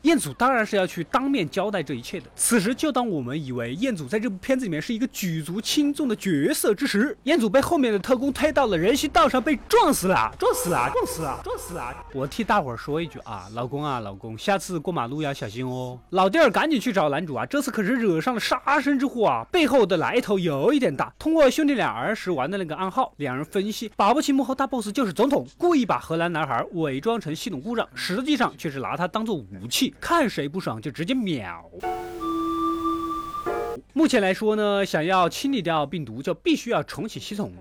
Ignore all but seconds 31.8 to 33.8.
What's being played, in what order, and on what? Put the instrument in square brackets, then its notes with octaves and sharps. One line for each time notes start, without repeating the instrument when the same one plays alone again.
[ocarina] F4 [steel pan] A4 F#5
[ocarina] E4 [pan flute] D6
[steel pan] F4 G#4 D5 [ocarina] A#4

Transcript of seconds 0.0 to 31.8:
彦祖当然是要去当面交代这一切的。此时，就当我们以为彦祖在这部片子里面是一个举足轻重的角色之时，彦祖被后面的特工推到了人行道上，被撞死了，撞死了，撞死了，撞死了！我替大伙儿说一句啊，老公啊，老公，下次过马路要小心哦。老弟儿赶紧去找男主啊，这次可是惹上了杀身之祸啊，背后的来头有一点大。通过兄弟俩儿时玩的那个暗号，两人。分析，保不齐幕后大 boss 就是总统，故意把荷兰男孩伪装成系统故障，实际上却是拿他当做武器，看谁不爽就直接秒。